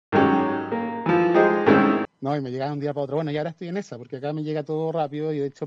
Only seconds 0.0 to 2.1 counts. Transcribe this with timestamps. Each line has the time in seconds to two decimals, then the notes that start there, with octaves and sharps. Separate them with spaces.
0.12 G#2 D#3 F#3 C#4 G4
0.72 A#3
1.06 E3 F3
1.34 G#3 D#4 G4 G#4 C5
1.66 G#2 D#3 A3 C4 C#4 E4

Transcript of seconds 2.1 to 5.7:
No, y me llegaba un día para otro. Bueno, y ahora estoy en esa, porque acá me llega todo rápido y de hecho